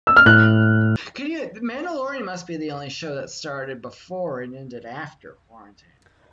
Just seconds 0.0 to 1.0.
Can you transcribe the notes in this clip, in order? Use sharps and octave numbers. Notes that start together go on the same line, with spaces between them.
E6
F6
A2 F#6